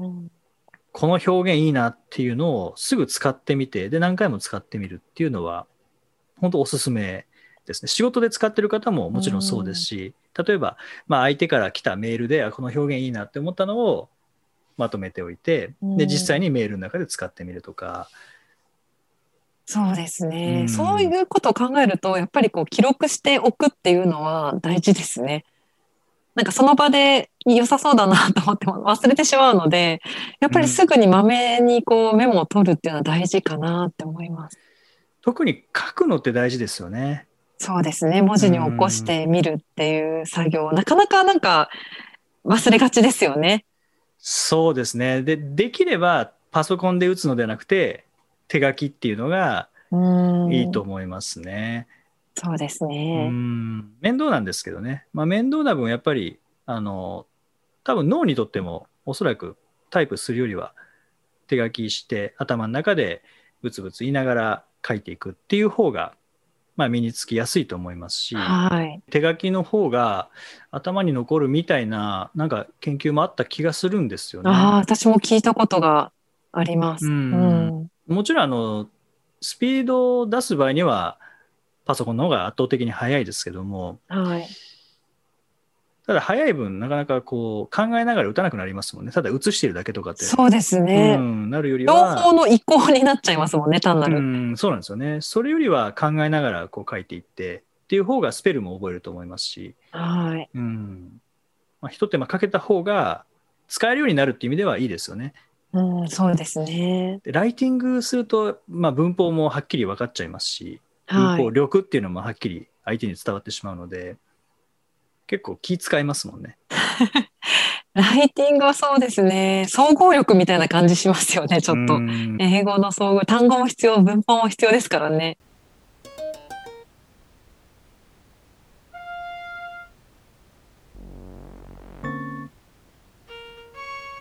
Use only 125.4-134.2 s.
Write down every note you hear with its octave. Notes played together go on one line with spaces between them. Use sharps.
C#5
D#4
D3
G5
A#4
F5
F#1
D3 A#3 C4 C#4 C#6 A6
A#4
C#5 C#6